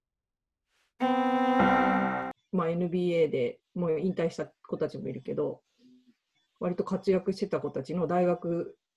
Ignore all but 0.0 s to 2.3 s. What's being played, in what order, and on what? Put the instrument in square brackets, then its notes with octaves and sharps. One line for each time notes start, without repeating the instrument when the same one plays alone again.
[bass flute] B3 [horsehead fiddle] C4
[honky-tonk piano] C2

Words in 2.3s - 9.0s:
まあ、NBA でもう引退した子たちもいるけど、割と活躍してた子たちの大学